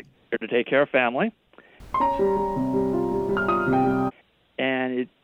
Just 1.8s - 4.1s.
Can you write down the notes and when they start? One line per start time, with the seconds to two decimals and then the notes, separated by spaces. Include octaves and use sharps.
1.94 C6
2.00 C#4 A#5
2.19 G3
2.37 G3
2.56 C3
2.74 G3
2.93 F4
3.12 G3
3.29 G3
3.37 F6
3.48 F4 D#6
3.67 C3
3.73 G5
3.84 G3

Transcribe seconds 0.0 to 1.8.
I'm here to take care of family,